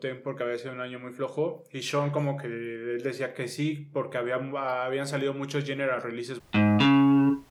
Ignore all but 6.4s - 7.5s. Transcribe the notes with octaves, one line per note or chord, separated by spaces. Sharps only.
G#2
C#3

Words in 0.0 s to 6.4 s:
10 porque había sido un año muy flojo. Y Sean como que él decía que sí porque habían, habían salido muchos general releases